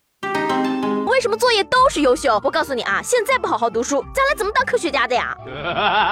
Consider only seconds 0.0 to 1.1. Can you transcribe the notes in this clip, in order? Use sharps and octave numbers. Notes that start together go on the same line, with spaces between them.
G4
D#4
C4
A5
G#3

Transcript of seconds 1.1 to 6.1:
为什么作业都是优秀？我告诉你。啊！现在不好好读书，将来怎么当科学家的呀？